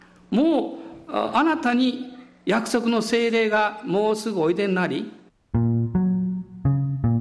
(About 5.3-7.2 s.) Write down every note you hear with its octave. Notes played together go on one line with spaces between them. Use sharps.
A#2
F#3
C#3
A#2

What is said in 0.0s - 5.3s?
もうあなたに約束の精霊がもうすぐおいでになり